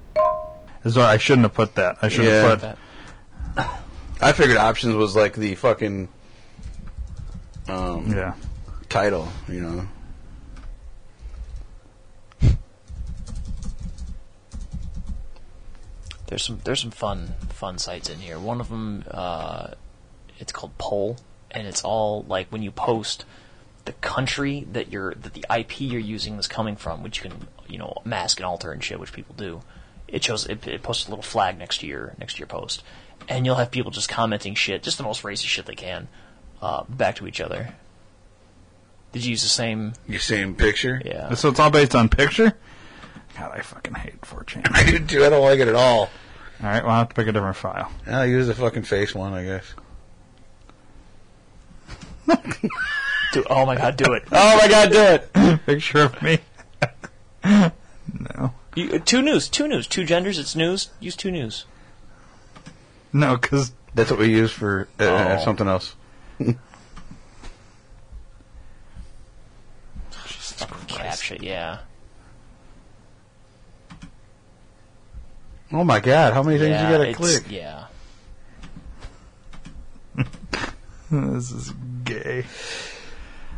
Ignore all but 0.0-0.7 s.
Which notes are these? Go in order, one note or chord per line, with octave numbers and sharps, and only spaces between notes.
D#5 F5 B5 C6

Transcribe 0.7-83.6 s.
is why I shouldn't have put that. I should Yeah. have put. That. I figured options was like the fucking um, Yeah. title, you know. There's some there's some fun fun sites in here. One of them, uh, it's called Poll, and it's all like when you post the country that you're that the IP you're using is coming from, which you can you know mask and alter and shit, which people do. It shows it, it posts a little flag next to your next to your post, and you'll have people just commenting shit, just the most racist shit they can, uh, back to each other. Did you use the same? Your same picture. Yeah. So it's all based on picture. God, I fucking hate 4chan. I do too. I don't like it at all. all right, well, I'll have to pick a different file. I'll use the fucking face one, I guess. Do, oh my god, do it! Oh my god, do it! Picture of me. no, You, uh, two news, two news, two genders. It's news. Use two news. no, because That's what we use for uh, Oh. something else. Captcha, yeah. Oh my god, how many things yeah, you gotta click? Yeah. this is gay.